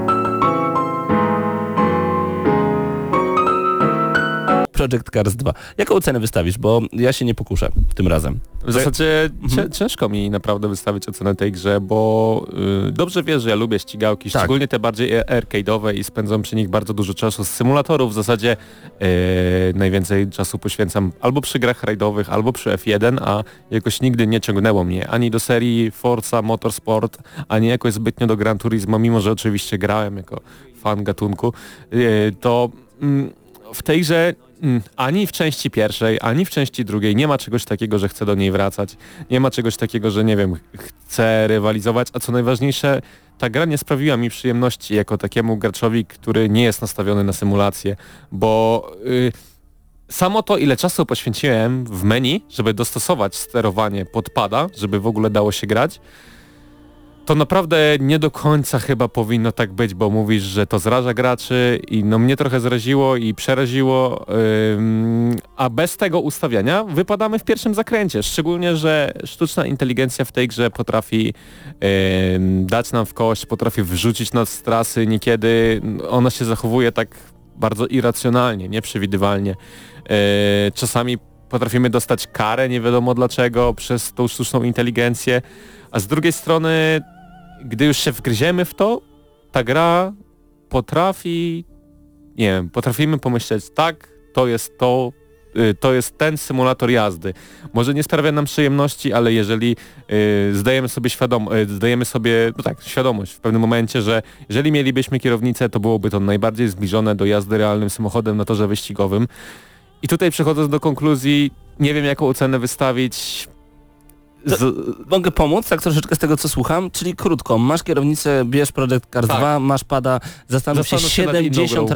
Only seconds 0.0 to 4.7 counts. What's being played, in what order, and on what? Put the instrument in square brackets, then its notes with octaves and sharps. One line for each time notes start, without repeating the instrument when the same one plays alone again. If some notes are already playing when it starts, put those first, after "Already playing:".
Already playing: [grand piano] A2 F#3 C#4
[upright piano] E6
E6
[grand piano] C#3 E3 C4 E4 [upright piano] C#6
[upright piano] C6
[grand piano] G#2 E3 A3 D#4 G#4
[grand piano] F#2 E3 A3 [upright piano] C6
[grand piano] E2 C#3 G#3 D#4 G#4
[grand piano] F#3 C4 D#4 [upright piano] C#6
[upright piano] D#6
E6
[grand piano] D#3 A3 C4 E4 [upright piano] E6
[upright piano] F#6
[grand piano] E3 A3 C#4 F#4 [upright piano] E6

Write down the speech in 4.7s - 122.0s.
Project Cars 2. Jaką ocenę wystawisz? Bo ja się nie pokuszę tym razem. W zasadzie Mhm. ciężko mi naprawdę wystawić ocenę tej grze, bo y, dobrze wiesz, że ja lubię ścigałki, Tak. szczególnie te bardziej e- arcade'owe i spędzam przy nich bardzo dużo czasu z symulatorów. W zasadzie y, najwięcej czasu poświęcam albo przy grach rajdowych, albo przy F1, a jakoś nigdy nie ciągnęło mnie ani do serii Forza Motorsport, ani jakoś zbytnio do Gran Turismo, mimo że oczywiście grałem jako fan gatunku, y, to w tej grze mm, ani w części pierwszej, ani w części drugiej nie ma czegoś takiego, że chcę do niej wracać. Nie ma czegoś takiego, że nie wiem, chcę rywalizować, a co najważniejsze, ta gra nie sprawiła mi przyjemności jako takiemu graczowi, który nie jest nastawiony na symulację, bo y, samo to, ile czasu poświęciłem w menu, żeby dostosować sterowanie pod pada, żeby w ogóle dało się grać, to naprawdę nie do końca chyba powinno tak być, bo mówisz, że to zraża graczy i no mnie trochę zraziło i przeraziło, ym, a bez tego ustawiania wypadamy w pierwszym zakręcie, szczególnie, że sztuczna inteligencja w tej grze potrafi ym, dać nam w kość, potrafi wrzucić nas z trasy, niekiedy ona się zachowuje tak bardzo irracjonalnie, nieprzewidywalnie. Yy, czasami potrafimy dostać karę, nie wiadomo dlaczego, przez tą sztuczną inteligencję, a z drugiej strony, gdy już się wgryziemy w to, ta gra potrafi, nie wiem, potrafimy pomyśleć, tak, to jest to, y, to jest ten symulator jazdy. Może nie sprawia nam przyjemności, ale jeżeli y, zdajemy sobie y, zdajemy sobie, no tak, świadomość w pewnym momencie, że jeżeli mielibyśmy kierownicę, to byłoby to najbardziej zbliżone do jazdy realnym samochodem na torze wyścigowym. I tutaj przechodząc do konkluzji, nie wiem jaką ocenę wystawić. Z, Mogę pomóc, tak troszeczkę z tego co słucham, czyli krótko, masz kierownicę, bierz Project Cars Tak. 2, masz pada, zastanów się Zastanów się nad inną 70 grą.